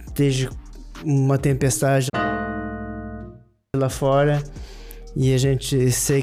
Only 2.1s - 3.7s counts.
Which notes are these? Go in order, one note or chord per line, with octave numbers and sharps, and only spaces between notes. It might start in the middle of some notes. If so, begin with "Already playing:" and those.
B1 G#2 A3 F4 D#5 F#6